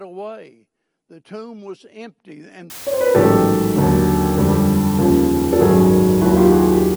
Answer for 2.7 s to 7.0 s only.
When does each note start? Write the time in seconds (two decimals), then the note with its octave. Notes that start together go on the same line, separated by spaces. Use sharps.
2.87 C#5
2.93 C5
3.01 B4
3.08 A#4
3.15 A1 G#2 D#3 F#3 G4 A4
3.76 D#2 D3 F#3
4.37 F2 D3 G3
4.98 D#2 C#3 F3
5.53 A4
5.60 G#1 F#2 D#3 F#3 F#4 G#4
6.21 D#2 D#3 F#3 E4 F#4
6.36 F4 G4
6.51 F#4 G#4
6.71 G4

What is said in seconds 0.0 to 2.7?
away. The tomb was empty, and